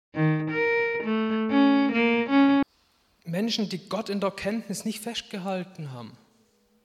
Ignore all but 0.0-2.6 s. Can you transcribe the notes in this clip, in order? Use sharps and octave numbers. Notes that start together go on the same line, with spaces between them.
D#3
A#4
A3
C#4
A#3
C#4